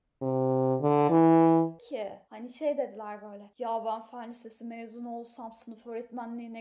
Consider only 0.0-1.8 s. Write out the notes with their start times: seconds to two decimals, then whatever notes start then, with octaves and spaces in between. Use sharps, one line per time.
0.22 C3
0.81 D3
1.10 E3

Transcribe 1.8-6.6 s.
ki. Hani şey dediler böyle. Ya ben fen lisesi mezunu olsam sınıf öğretmenliğine